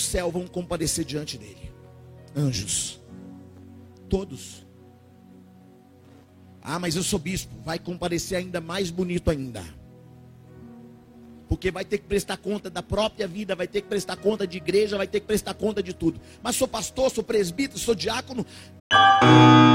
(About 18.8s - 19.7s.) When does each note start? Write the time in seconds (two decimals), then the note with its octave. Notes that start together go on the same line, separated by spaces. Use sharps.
18.91 G5 D6 G6 G#6 F#7
19.22 B2 D#3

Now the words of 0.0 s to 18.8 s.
céu vão comparecer diante dele. Anjos. Todos. Ah, mas eu sou bispo. Vai comparecer ainda mais bonito ainda. Porque vai ter que prestar conta da própria vida, vai ter que prestar conta de igreja, vai ter que prestar conta de tudo. Mas sou pastor, sou presbítero, sou diácono,